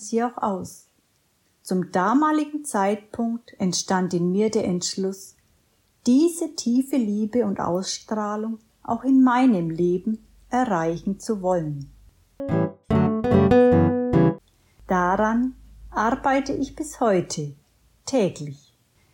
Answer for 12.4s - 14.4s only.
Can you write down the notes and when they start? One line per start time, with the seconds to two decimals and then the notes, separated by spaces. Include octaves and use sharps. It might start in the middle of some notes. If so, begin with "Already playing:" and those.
Already playing: C#4
12.49 A2 E3 G3
12.90 F#2 D3 F#3 A3
13.24 B3
13.30 F#2 C#3 G3 A3
13.51 B3
13.72 F#2 C#3 E3
14.13 D2 C#3 E3 G3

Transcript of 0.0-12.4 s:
sie auch aus. Zum damaligen Zeitpunkt entstand in mir der Entschluss, diese tiefe Liebe und Ausstrahlung auch in meinem Leben erreichen zu wollen.